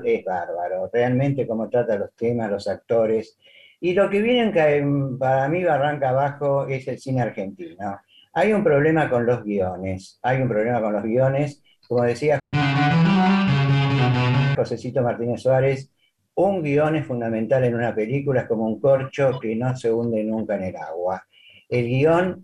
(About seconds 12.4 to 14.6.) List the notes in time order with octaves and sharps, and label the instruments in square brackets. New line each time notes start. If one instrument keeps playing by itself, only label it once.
[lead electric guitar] D3
C#3
D3
E3
G3
F#3
G3
C#3
C#3
C#3
B2
B2
C#3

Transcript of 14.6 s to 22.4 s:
Josecito Martínez Suárez, un guion es fundamental en una película, es como un corcho que no se hunde nunca en el agua el guion